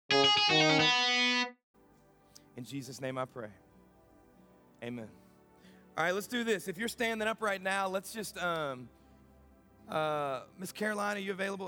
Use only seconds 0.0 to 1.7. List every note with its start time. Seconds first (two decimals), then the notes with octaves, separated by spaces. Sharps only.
0.12 C#3 G#4
0.24 G#4
0.37 G#4
0.50 D#3 F#4
0.60 D#4
0.69 C#4
0.80 B3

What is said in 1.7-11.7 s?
In Jesus' name I pray. Amen. All right, let's do this. If you're standing up right now, let's just, um, uh, Miss Caroline, are you available?